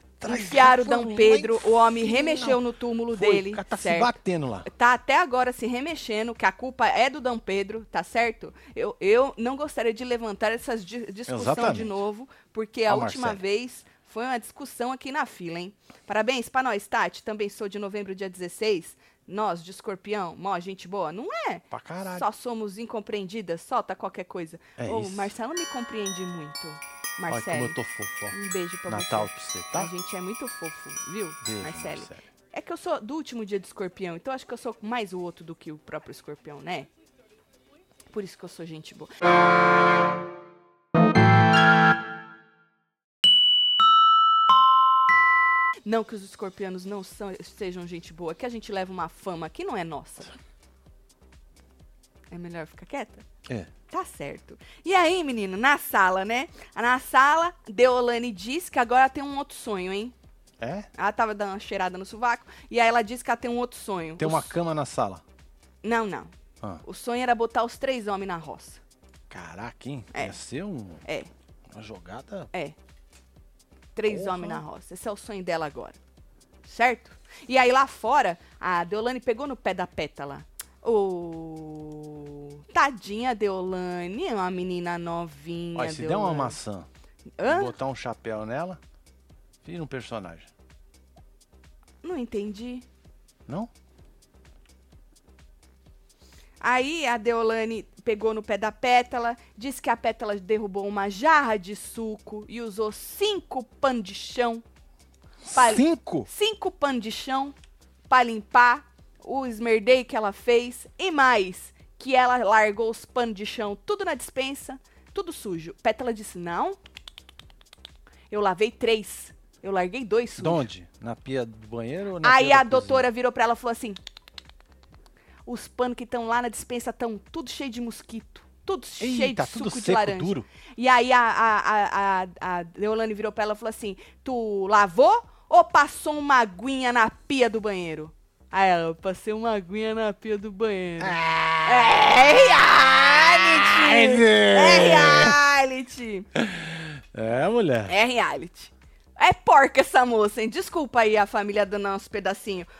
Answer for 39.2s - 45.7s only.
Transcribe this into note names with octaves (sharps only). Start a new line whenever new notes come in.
A2 D3 F3
E3 F3 A3 D#4
A2 E3 F#3 A3 G5 C7
F6 G#6
F#7
E6
C6
B6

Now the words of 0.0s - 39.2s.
Enfiaram Dom Pedro, o homem remexeu no túmulo Foi, dele. Tá se certo? batendo lá. tá até agora se remexendo, que a culpa é do Dom Pedro, tá certo? Eu, eu não gostaria de levantar essa di- discussão Exatamente. de novo, porque a Ó, última Marcelo. vez foi uma discussão aqui na fila, hein? Parabéns pra nós, Tati. Também sou de novembro, dia 16. Nós, de escorpião, mó gente boa. Não é? Pra caralho. Só somos incompreendidas, solta qualquer coisa. É Ô, isso. Marcelo me compreende muito. Olha como Marcelo. eu tô fofo, ó. Um beijo pra Natal você. pra você, A tá? gente é muito fofo, viu, Beijo, Marcelo? Marcelo. É que eu sou do último dia de escorpião, então acho que eu sou mais o outro do que o próprio escorpião, né? Por isso que eu sou gente boa.